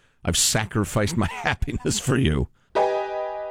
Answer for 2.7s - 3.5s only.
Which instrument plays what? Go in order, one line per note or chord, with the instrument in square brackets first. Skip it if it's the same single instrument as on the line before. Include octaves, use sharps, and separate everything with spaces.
[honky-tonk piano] G4 B4 D#5 G5 G#5